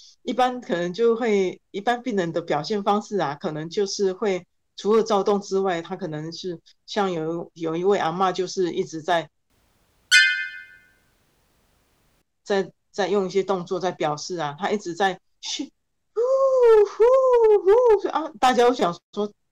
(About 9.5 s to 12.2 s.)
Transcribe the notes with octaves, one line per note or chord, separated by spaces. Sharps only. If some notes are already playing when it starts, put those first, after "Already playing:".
F#6 G6 A6 C7 D#7